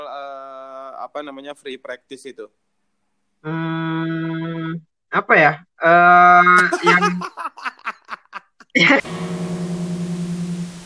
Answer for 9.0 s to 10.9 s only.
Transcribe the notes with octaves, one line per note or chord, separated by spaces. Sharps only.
E3 F3 A#3 F#4 C#5 D#5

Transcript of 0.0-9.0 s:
uh, apa namanya free practice itu. Hmm, apa ya? Uh, yang yang